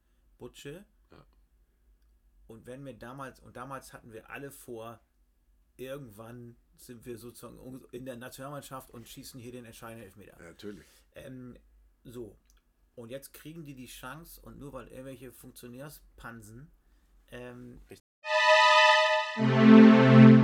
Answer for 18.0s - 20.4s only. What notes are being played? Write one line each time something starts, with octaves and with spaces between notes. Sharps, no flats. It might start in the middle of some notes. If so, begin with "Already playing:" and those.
D#5 A5 B5
C3 A3